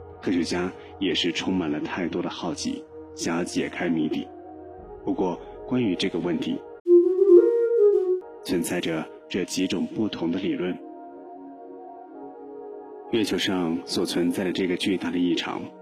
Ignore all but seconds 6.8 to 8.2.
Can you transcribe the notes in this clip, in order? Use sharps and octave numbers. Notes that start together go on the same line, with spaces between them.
F4
F#4
G4
F4
A#4
G#4
F#4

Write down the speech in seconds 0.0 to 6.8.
科学家也是充满了太多的好奇，想要解开谜底。不过，关于这个问题，